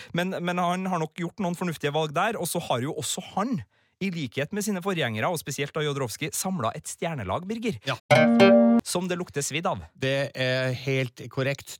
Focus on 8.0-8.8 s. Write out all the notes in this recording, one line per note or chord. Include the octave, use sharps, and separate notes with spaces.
D3
D#3 A#3
G3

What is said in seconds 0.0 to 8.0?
Men, men han har nok gjort noen fornuftige valg der, og så har jo også han i likhet med sine forgjengere, og spesielt da Jodorowsky, samla et stjernelag, Birger, Ja.